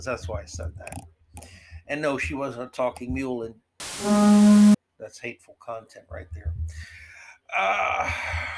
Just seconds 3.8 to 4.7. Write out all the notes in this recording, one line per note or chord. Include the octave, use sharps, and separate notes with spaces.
G#3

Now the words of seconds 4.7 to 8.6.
that's hateful content right there. Uh,